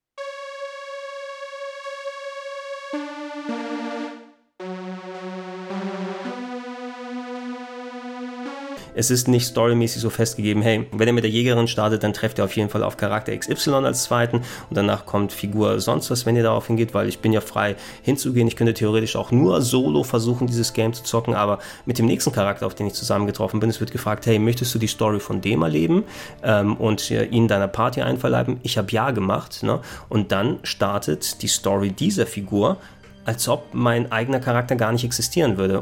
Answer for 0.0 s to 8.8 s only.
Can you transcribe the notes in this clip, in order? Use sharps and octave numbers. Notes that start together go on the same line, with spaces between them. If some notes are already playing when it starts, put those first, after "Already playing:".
C#5
C#5
D4
A#3
F#3
F#3
G3
B3
B3
C#4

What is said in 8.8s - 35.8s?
Es ist nicht storymäßig so festgegeben, hey, wenn ihr mit der Jägerin startet, dann trefft ihr auf jeden Fall auf Charakter XY als zweiten und danach kommt Figur sonst was, wenn ihr darauf hingeht, weil ich bin ja frei hinzugehen. Ich könnte theoretisch auch nur solo versuchen, dieses Game Game zu zocken, aber mit dem nächsten Charakter, auf den ich zusammengetroffen bin, es wird gefragt, hey, möchtest du die Story von dem erleben ähm, und äh, ihn deiner Party einverleiben? Ich habe ja gemacht. Ne? Und dann startet die Story dieser Figur als ob mein eigener Charakter gar nicht existieren würde.